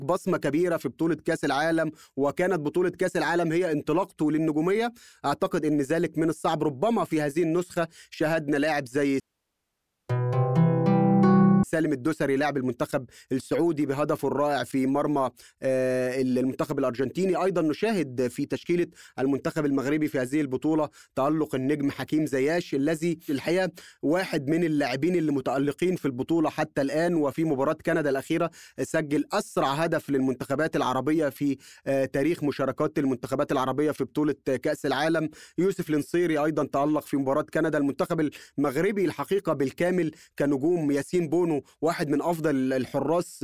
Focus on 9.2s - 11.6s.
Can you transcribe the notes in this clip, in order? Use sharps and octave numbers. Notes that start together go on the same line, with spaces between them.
B2
C3
E3
G3
F#4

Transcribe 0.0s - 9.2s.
بصمة كبيرة في بطولة كأس العالم وكانت بطولة كأس العالم هي انطلاقته للنجومية أعتقد أن ذلك من الصعب. ربما في هذه النسخة شاهدنا لاعب زي